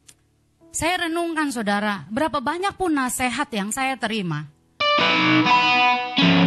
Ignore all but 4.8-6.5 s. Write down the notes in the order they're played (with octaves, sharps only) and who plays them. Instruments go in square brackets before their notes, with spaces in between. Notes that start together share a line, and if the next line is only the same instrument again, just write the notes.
[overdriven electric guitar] D5
D#4 B4
B3 B5
F3 C#4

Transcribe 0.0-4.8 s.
Saya renungkan saudara, berapa banyak pun nasihat yang saya terima,